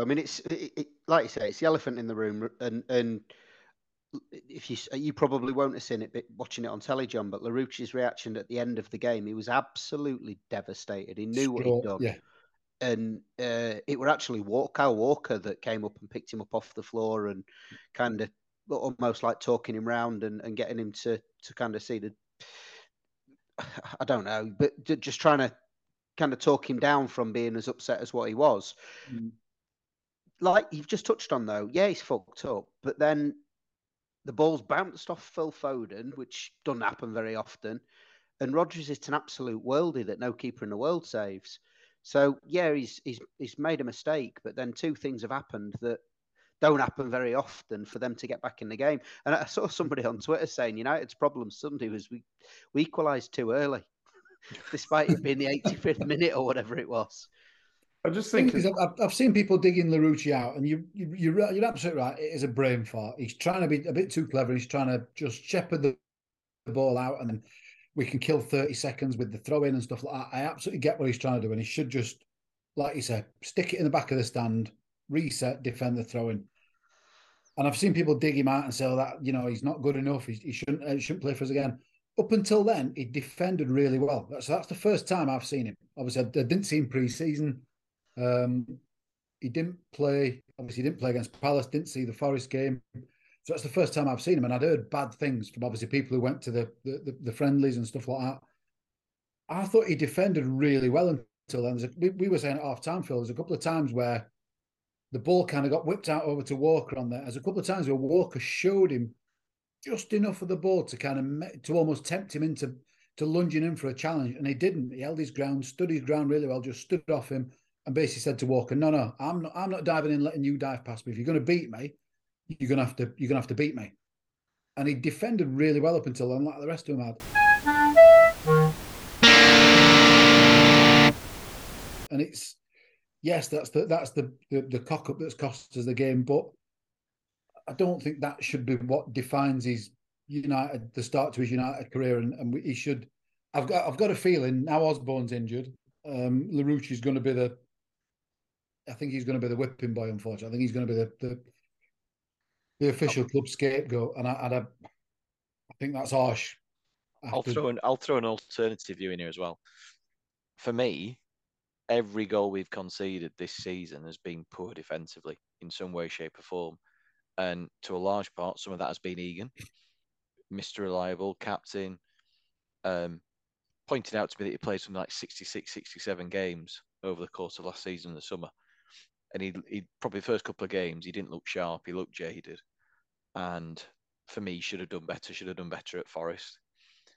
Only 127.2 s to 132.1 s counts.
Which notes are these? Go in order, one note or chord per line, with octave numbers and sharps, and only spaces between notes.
G#5
D4
E5
D#3
D3 A#3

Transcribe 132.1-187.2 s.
And it's yes, that's the that's the the, the cock up that's cost us the game, but I don't think that should be what defines his United the start to his United career. And, and he should. I've got I've got a feeling now Osborne's injured. Um, is going to be the. I think he's going to be the whipping boy. Unfortunately, I think he's going to be the the, the official club scapegoat, and I, and I, I think that's harsh I'll throw an I'll throw an alternative view in here as well. For me, every goal we've conceded this season has been poor defensively in some way, shape, or form. And to a large part, some of that has been Egan, Mr. Reliable, captain, um, pointed out to me that he played something like 66, 67 games over the course of last season in the summer. And he, he probably first couple of games, he didn't look sharp, he looked jaded. And for me, should have done better, should have done better at Forest.